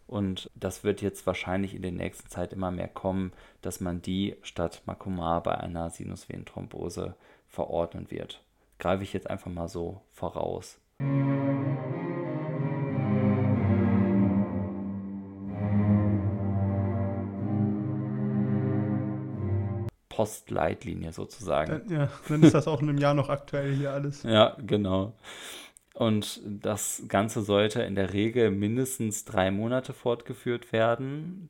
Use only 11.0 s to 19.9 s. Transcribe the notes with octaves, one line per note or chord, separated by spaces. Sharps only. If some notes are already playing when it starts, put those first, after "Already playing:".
Already playing: A#2 C#3
C3 D#3
C#3 F3
C3 D#3
A#2 C#3
G#2 C3
G2 A#2
F2 G#2
G2
G2
F2 G#2
G2 A#2
G#2 C3
G#2 C3
G2 A#2